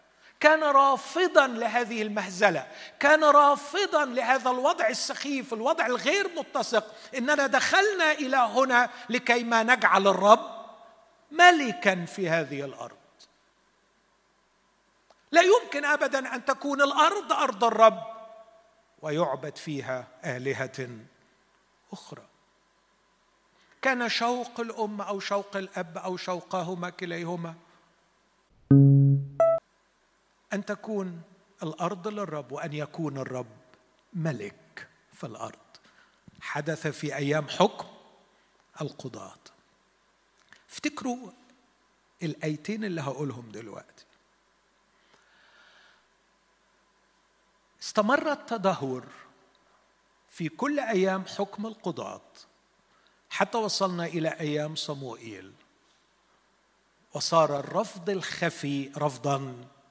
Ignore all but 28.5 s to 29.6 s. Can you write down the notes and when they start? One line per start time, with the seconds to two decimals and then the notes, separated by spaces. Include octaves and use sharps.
28.71 C#3
29.40 E5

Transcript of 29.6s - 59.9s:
أن تكون الأرض للرب وأن يكون الرب ملك في الأرض. حدث في أيام حكم القضاة. افتكروا الآيتين اللي هقولهم دلوقتي. استمر التدهور في كل أيام حكم القضاة حتى وصلنا إلى أيام صموئيل. وصار الرفض الخفي رفضا